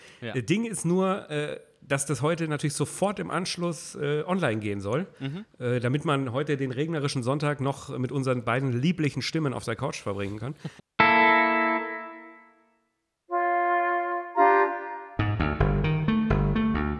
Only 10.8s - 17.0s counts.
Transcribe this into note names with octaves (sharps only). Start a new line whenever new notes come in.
A#3 E4 A4
F4 C#5
D4 F4 G4 A#5
G#2
D2
G1
D#3
A3
G1
A3
D2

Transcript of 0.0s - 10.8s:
Ja. Äh, Ding ist nur, äh, dass das heute natürlich sofort im Anschluss äh, online gehen soll, Mhm. äh, damit man heute den regnerischen Sonntag noch mit unseren beiden lieblichen Stimmen auf der Couch verbringen kann.